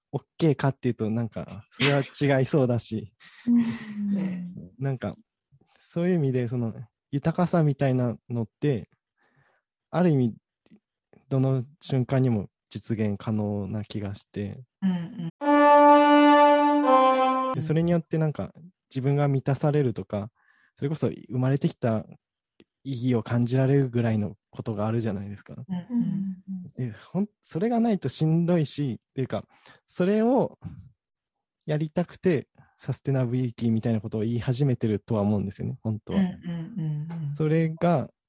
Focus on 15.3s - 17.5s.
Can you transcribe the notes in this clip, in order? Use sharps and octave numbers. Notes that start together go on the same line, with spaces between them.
D4
D4
C4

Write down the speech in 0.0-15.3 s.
OK かっていうと、なんか、それは違いそうだし、なんか、そういう意味で、その、豊かさみたいなのって、ある意味、どの瞬間にも実現可能な気がして、うんうん。